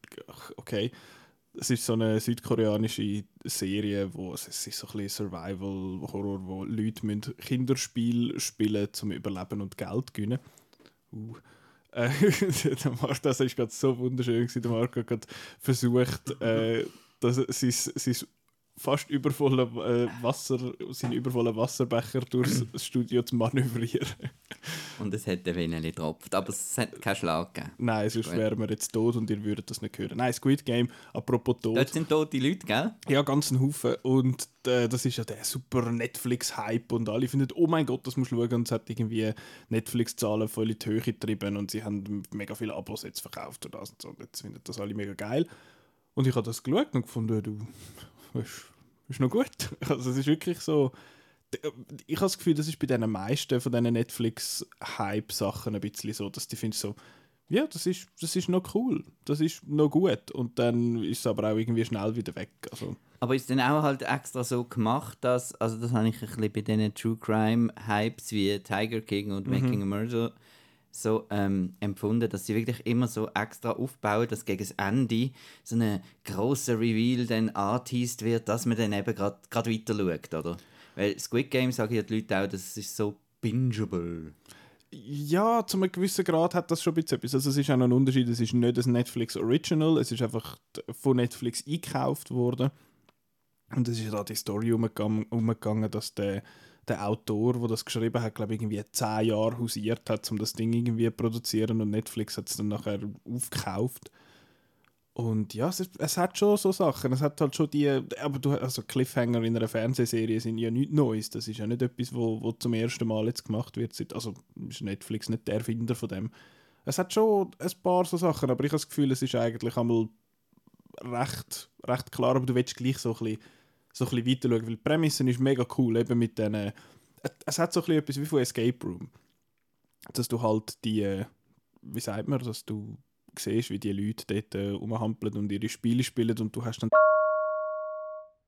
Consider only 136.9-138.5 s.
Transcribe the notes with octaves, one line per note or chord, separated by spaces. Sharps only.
D#5 C#6 F6